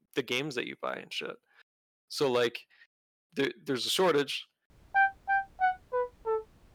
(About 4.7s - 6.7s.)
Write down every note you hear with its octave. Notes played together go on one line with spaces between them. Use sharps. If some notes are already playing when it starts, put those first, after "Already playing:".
G5
G5
F#5
B4
A4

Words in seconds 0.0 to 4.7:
the games that you buy and shit so like there, there's a shortage